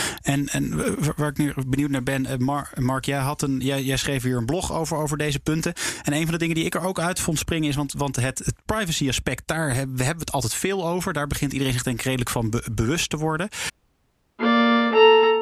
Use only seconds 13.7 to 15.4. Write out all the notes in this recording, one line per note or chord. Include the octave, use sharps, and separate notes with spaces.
A#3 D5
A4 A#5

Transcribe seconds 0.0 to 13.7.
en, en waar ik nu benieuwd naar ben, eh, Mark, jij, had een, jij, jij schreef hier een blog over, over deze punten. En een van de dingen die ik er ook uit vond springen is, want, want het, het privacy aspect, daar hebben we hebben het altijd veel over. Daar begint iedereen zich denk ik redelijk van bewust te worden.